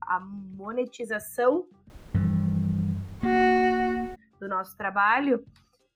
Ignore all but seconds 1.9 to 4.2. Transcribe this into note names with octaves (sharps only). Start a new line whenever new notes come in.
G2 E3 F3
A#3 F#4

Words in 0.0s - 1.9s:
A monetização